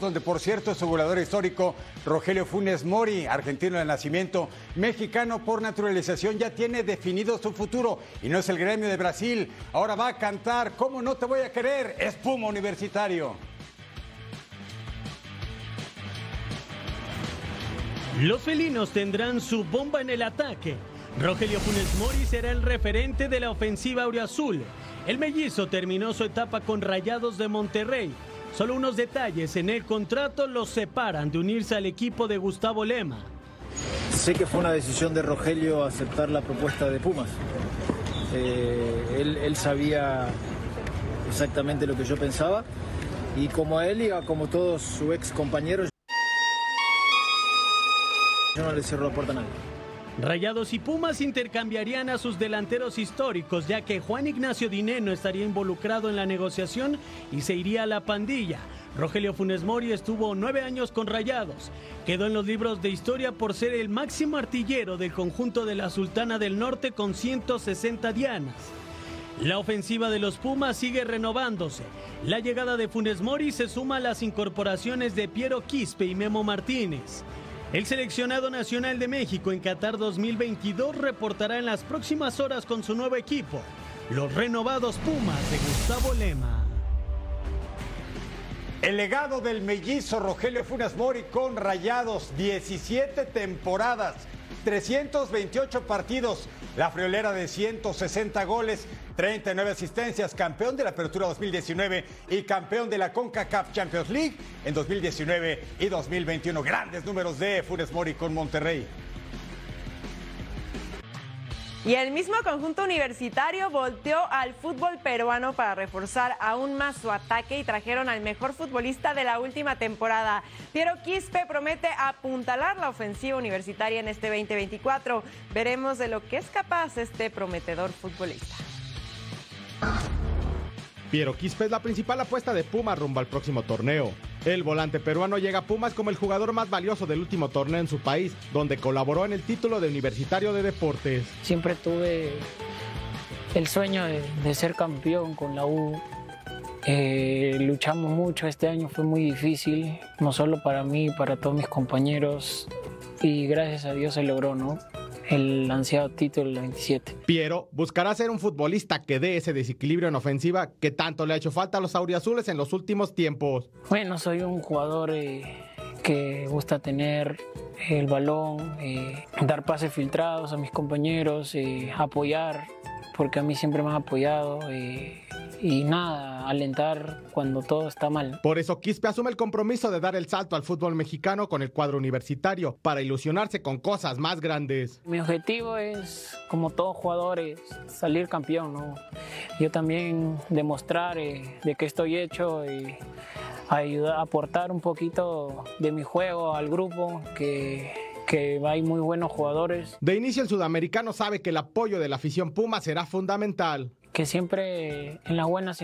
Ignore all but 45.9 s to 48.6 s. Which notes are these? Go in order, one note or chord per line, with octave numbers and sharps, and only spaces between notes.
A#5
C#6
D#6
D#6